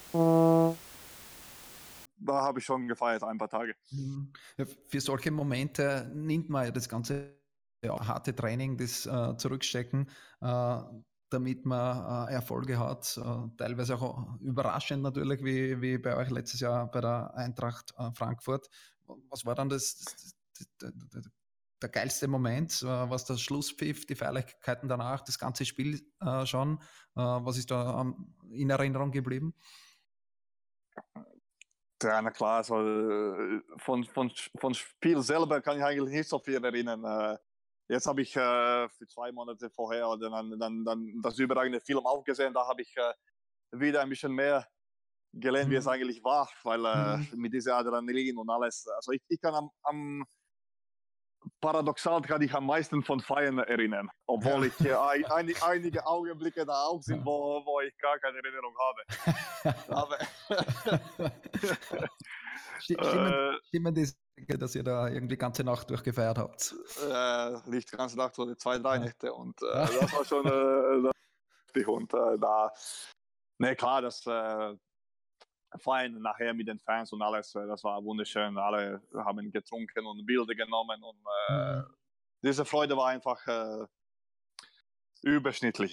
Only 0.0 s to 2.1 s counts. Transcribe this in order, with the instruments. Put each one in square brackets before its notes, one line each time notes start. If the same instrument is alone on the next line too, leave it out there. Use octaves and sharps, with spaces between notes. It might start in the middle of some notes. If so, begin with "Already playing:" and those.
[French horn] E3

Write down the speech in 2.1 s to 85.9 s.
da habe ich schon gefeiert, ein paar Tage. Mhm. Ja, für solche Momente nimmt man ja das ganze ja, harte Training, das äh, Zurückstecken, äh, damit man äh, Erfolge hat. Äh, teilweise auch überraschend natürlich, wie, wie bei euch letztes Jahr bei der Eintracht Frankfurt. Was war dann das, das, das, das der geilste Moment, äh, was das Schlusspfiff, die Feierlichkeiten danach, das ganze Spiel äh, schon. Äh, was ist da ähm, in Erinnerung geblieben? Ja, na klar, also, äh, von, von, von Spiel selber kann ich eigentlich nicht so viel erinnern. Äh, jetzt habe ich äh, für zwei Monate vorher dann, dann, dann das überragende Film auch gesehen. Da habe ich wieder ein bisschen mehr gelernt, mhm. wie es mhm. eigentlich war, weil mhm. mit dieser Adrenalin und alles. Also ich, ich kann am, am paradoxal kann ich am meisten von Feiern erinnern, obwohl ich äh, ein, ein, einige Augenblicke da auch sind, wo, wo ich gar keine Erinnerung habe. Stimmen, äh, stimmen die, dass ihr da irgendwie ganze Nacht durchgefeiert habt? Äh, nicht ganze Nacht, sondern zwei, drei Nächte und äh, das war schon äh, und äh, da, ne klar, das äh, Feiern nachher mit den Fans und alles, äh, das war wunderschön. Alle haben getrunken und Bilder genommen und äh, mhm. diese Freude war einfach äh, überschnittlich.